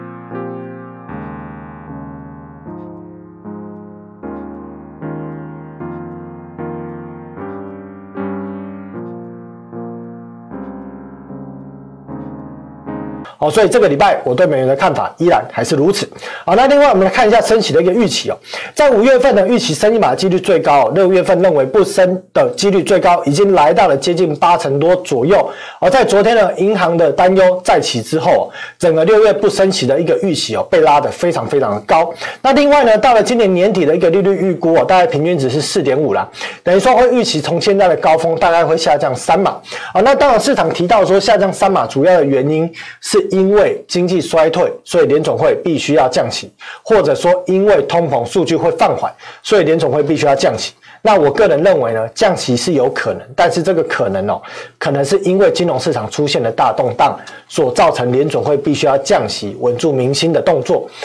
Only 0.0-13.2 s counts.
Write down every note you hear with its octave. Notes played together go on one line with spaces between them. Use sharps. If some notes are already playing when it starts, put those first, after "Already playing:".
Already playing: A#2 F3 C4
A#2 F3 C4 G4
D#2 C#3 G#3
D#2 C#3 G#3
G#2 F3 G#3 D#4
G#2 F3 G#3 D#4
D#2 D#3 G#3 C#4 F4
D#2 D#3 G#3 C#4 F4
F2 D#3 A#3 F4
F2 D#3 A#3 F4
G2 G3 C#4 G4
G2 G3 C#4 G4
A#2 F3 A#3
A#2 F3 A#3
C#2 C#3 G3 C4
C#2 C#3 G3 C4
D#2 C#3 G#3 C4 D#4
D#2 C#3 G#3 C4 D#4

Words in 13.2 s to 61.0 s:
哦，所以这个礼拜我对美元的看法依然还是如此。好，那另外我们来看一下升息的一个预期哦，在五月份呢，预期升一码几率最高，六月份认为不升的几率最高，已经来到了接近八成多左右。而在昨天呢，银行的担忧再起之后，整个六月不升息的一个预期哦，被拉得非常非常的高。那另外呢，到了今年年底的一个利率预估哦，大概平均值是四点五啦，等于说。会预期从现在的高峰大概会下降三码啊，那当然市场提到说下降三码主要的原因是因为经济衰退，所以联总会必须要降息，或者说因为通膨数据会放缓，所以联总会必须要降息。那我个人认为呢，降息是有可能，但是这个可能哦，可能是因为金融市场出现了大动荡，所造成联准会必须要降息稳住民心的动作